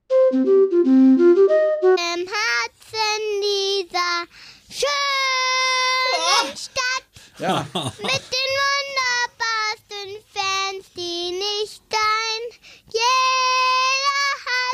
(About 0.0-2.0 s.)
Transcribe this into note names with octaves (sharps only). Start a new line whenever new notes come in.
C5
C4
G4
F4
C4
F4
G4
D#5
F#4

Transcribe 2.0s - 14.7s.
im Herzen dieser schönen Stadt ja, mit den wunderbarsten Fans, die nicht ein jeder hat.